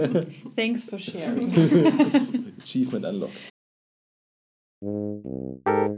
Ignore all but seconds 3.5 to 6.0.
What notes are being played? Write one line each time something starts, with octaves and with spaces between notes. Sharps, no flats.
G#2
C2
G#2 G4 A4 A#4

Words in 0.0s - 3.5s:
Thanks for sharing. Achievement unlocked.